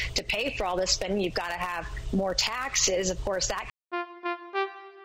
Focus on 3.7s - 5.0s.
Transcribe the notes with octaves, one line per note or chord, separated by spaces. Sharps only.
F4
F4
G4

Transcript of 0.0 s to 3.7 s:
to pay for all this spending, you've got to have more taxes. Of course, that